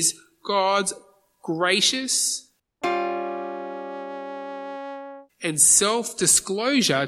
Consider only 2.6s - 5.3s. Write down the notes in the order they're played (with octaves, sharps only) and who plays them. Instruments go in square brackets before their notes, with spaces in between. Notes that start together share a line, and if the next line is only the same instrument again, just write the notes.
[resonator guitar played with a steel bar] G3 F4 [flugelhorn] C#4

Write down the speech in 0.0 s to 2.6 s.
is God's gracious